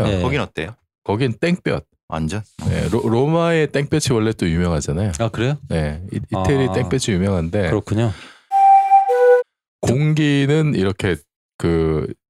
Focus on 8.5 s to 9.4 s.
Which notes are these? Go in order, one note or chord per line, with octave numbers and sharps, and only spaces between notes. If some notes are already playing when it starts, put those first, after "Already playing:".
G5
B4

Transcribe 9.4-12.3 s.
공기는 이렇게 그